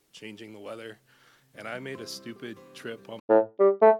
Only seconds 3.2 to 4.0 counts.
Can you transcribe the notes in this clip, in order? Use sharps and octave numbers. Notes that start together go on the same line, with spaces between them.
A2
G3
A3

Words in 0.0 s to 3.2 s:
changing the weather. And I made a stupid trip on